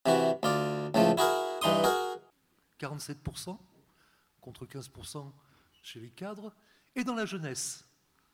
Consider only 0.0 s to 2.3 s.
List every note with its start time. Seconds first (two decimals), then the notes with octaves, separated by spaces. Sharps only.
0.06 C3 E3 F#4
0.43 D2 F4 D5
0.94 C#2 A2 F3 A3
1.17 E4 F#4 G#4 A#4
1.62 G2 E3 D#4 C6 D#6
1.84 F#4 G#4 A#4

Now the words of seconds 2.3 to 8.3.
47% contre 15% chez les cadres, et dans la jeunesse.